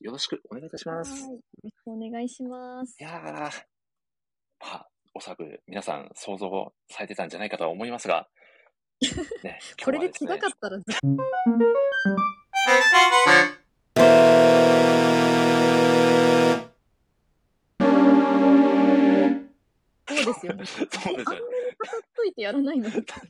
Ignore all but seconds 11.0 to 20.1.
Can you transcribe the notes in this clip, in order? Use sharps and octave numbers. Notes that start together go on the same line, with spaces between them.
C#3
C5
F#5
A#3
A#4
C#5
G6
G3
D6
G5
B3 C4
A5
F4 F#4 C6
B4 F#5 C6
D3 F3 C#5
B2 E3 A3 A#3 C5
G3 A#3 C#4 D4